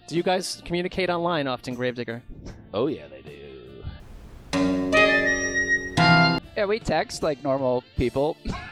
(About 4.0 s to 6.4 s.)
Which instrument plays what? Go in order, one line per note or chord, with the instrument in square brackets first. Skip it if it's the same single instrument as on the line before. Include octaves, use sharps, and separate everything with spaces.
[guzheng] F#2
[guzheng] G#4 D5 [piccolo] D#5
[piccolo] A6
A#6
[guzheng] C3 E3 F3 [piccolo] F5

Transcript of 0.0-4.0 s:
Do you guys communicate online often, Gravedigger? Oh yeah, they do.